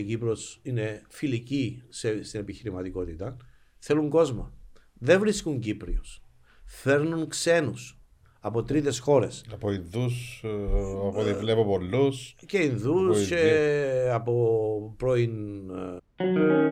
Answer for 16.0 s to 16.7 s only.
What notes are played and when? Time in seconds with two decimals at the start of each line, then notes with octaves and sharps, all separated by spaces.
16.20 F#3
16.36 D#3
16.50 C#4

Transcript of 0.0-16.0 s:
Κύπρος είναι φιλική σε, στην επιχειρηματικότητα, θέλουν κόσμο. Δεν βρίσκουν Κύπριους. Φέρνουν ξένους από τρίτες χώρες. Από Ινδούς, από ό,τι βλέπω πολλούς. Και Ινδούς Από και από πρώην ε,